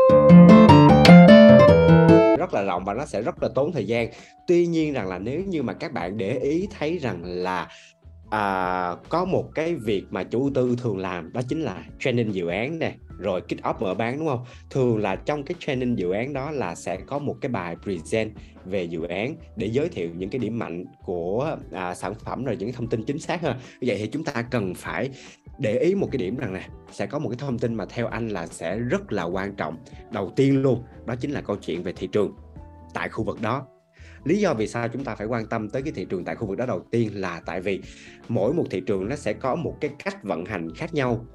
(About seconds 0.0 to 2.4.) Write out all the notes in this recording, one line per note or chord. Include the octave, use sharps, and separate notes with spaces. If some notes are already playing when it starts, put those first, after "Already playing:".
Already playing: C5
D2
F3
A3 C5
D3 A#5
D2 G5
F3 F5
A3 D5
C3
C5
E2 A#4
E3
E4 A4